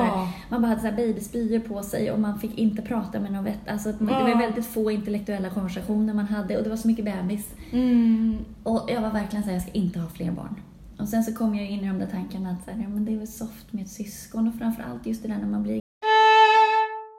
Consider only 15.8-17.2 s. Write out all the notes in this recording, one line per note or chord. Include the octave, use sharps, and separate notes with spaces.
A4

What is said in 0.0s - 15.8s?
så här, man bara hade babyspyor på sig och man fick inte prata med någon vett. Alltså, Det Ja. var väldigt få intellektuella konversationer man hade och det var så mycket bebis. Mm. Och jag var verkligen såhär, jag ska inte ha fler barn. Och sen så kom jag in i de där tankarna att så här, ja, men det är väl soft med ett syskon och framförallt just det där när man blir